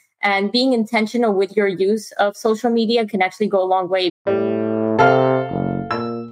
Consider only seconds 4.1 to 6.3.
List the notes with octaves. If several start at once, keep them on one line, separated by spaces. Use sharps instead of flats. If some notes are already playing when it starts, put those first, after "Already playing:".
A2 G3
C3 A4 F5 F6
F#1
A#2 E6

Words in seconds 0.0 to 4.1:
And being intentional with your use of social media can actually go a long way